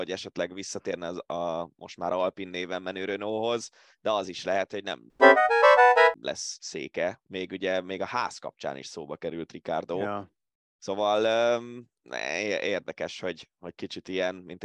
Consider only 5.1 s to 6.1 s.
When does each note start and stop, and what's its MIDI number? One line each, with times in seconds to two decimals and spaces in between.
5.21 5.31 60
5.21 5.31 61
5.21 5.31 67
5.21 5.31 69
5.21 5.31 76
5.21 5.31 83
5.36 5.46 75
5.36 5.46 78
5.50 5.61 70
5.50 5.61 80
5.63 5.74 72
5.63 5.74 74
5.63 5.74 81
5.63 5.74 83
5.63 5.74 85
5.63 5.74 88
5.77 5.91 71
5.77 5.91 78
5.77 5.91 81
5.96 6.07 70
5.96 6.07 71
5.96 6.07 76
5.96 6.07 80
5.96 6.07 82
5.96 6.07 83